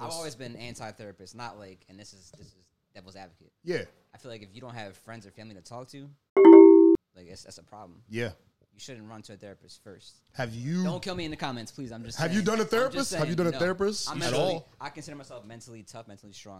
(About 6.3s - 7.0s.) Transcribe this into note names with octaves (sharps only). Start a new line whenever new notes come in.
G4
E4
G4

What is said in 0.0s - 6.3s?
I've always been anti-therapist, not like, and this is this is devil's advocate. Yeah, I feel like if you don't have friends or family to talk to,